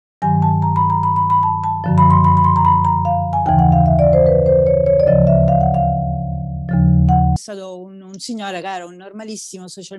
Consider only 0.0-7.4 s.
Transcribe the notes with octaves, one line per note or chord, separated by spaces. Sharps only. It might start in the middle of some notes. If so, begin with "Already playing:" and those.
G2 D#3 F#3 G#5
A5
A#5
B5
A#5
B5
B5
B5
A5
A5
F#2 D3 F3
B5
C6
B5
B5
C6
A#5
B5
A#5
F5
G#5
D#2 C#3 E3 G5
F#5
F5
E5
D5
C5
B4
C5
C#5
C#5
D5
D2 C#3 F3 D#5
E5
F5
F#5
F5
D#2 C#3 F3
F#5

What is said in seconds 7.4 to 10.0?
stato un, un, signore che era un normalissimo social